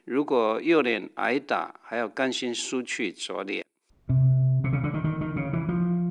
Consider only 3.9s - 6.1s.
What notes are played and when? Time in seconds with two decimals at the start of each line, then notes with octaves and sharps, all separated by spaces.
4.09 C3
4.64 C3
4.73 C#3
4.84 D3
4.94 D#3
5.04 D#3
5.21 D#3
5.36 C#3
5.53 E3
5.69 F3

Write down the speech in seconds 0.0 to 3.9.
如果右脸挨打，还要甘心输去左脸；